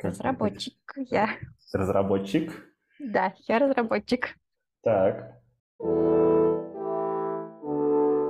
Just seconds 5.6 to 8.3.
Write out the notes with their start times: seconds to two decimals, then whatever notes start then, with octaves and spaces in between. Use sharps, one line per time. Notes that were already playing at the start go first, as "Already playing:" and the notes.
5.81 E2 B2 G3 E4 A4
6.72 E3 A3 G4
7.63 D2 D3 B3 D4 A4